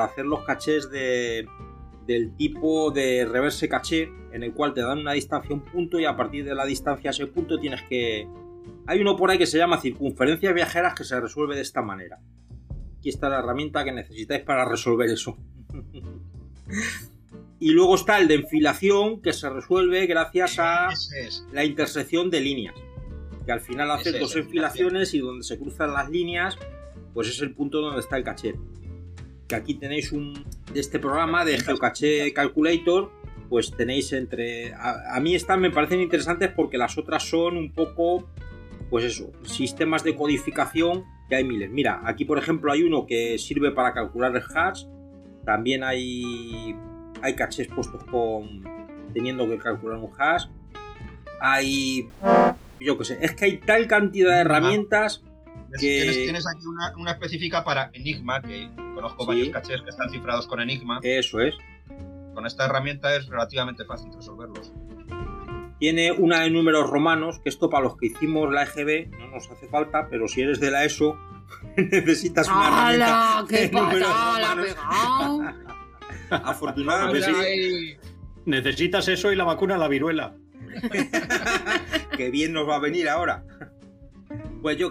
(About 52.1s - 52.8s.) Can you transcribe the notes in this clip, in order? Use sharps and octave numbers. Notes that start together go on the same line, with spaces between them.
F3 G3 A#3 B3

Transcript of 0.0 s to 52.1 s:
hacer los cachés de, del tipo de reverse caché, en el cual te dan una distancia un punto y a partir de la distancia a ese punto tienes que... Hay uno por ahí que se llama circunferencias viajeras que se resuelve de esta manera. Aquí está la herramienta que necesitáis para resolver eso. y luego está el de enfilación que se resuelve gracias a es. la intersección de líneas. Que al final es, dos enfilaciones y donde se cruzan las líneas, pues es el punto donde está el caché. Que aquí tenéis un de este programa de Geocache Calculator, pues tenéis entre. A, a mí estas me parecen interesantes porque las otras son un poco, pues eso, sistemas de codificación que hay miles. Mira, aquí por ejemplo hay uno que sirve para calcular el hash. También hay, hay cachés puestos con teniendo que calcular un hash. Hay,